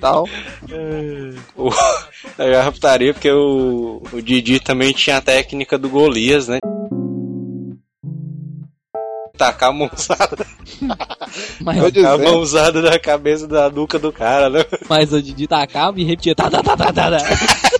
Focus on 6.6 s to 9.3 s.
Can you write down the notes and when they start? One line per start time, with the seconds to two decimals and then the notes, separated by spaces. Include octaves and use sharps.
6.63 G3 A3 G#4 E5
6.91 B2 G3 C4 C#4 F4
8.03 C#3 E3
8.95 A4 E5 G5